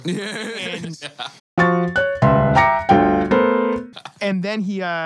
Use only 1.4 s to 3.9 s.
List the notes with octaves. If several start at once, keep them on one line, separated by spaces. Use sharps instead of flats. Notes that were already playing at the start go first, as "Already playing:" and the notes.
F3 F#4 C#6 A6
C#5 F#6
D#1 C#2 B4 E5 C6
E5 G5 A#5 D6 A#6 C#7
G1 D2 A3 F4 G5
A3 B3 A#4 C5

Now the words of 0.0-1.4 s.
and,